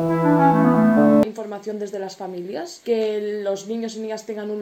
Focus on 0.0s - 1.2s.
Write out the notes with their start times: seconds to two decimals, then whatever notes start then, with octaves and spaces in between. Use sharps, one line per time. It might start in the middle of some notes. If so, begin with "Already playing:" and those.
Already playing: E3
0.08 E4
0.23 D4
0.38 C#4
0.52 A3
0.63 B3
0.75 A3
0.96 D3